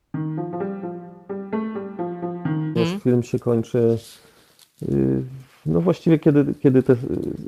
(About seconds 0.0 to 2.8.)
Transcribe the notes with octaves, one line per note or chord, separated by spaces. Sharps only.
D#3
F3
F3
G3
F3
G3
A3
G3
F3
F3
D#3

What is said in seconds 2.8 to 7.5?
ponieważ film się kończy yy, no właściwie kiedy, kiedy te